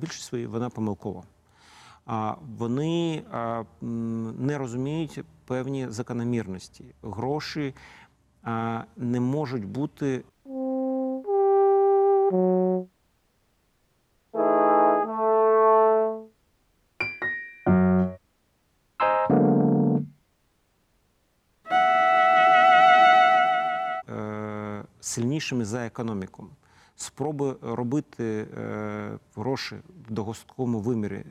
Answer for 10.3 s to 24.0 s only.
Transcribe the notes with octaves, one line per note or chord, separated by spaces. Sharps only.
C4
G4
F#3
E3 A3 D#4 G#4
A3
D7
A#6
F#2
C5 D#5 G#5 A#5 C6 E6
D3 F#3 G#3 A#3 B3
E5 F#5